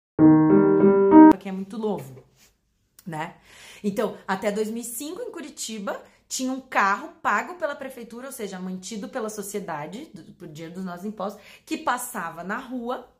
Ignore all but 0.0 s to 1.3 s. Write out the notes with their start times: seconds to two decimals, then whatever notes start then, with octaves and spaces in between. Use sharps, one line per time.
0.19 D#3
0.50 G3
0.80 G3
1.11 D#4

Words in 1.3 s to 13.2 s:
para quem é muito novo, né? Então, até 2005 em Curitiba tinha um carro pago pela prefeitura, ou seja, mantido pela sociedade, por dinheiro dos nossos impostos, que passava na rua